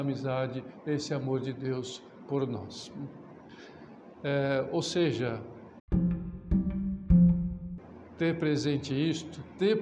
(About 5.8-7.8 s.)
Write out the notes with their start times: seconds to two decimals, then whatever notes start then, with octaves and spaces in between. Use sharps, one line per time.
5.92 F3
6.51 G3
7.10 F3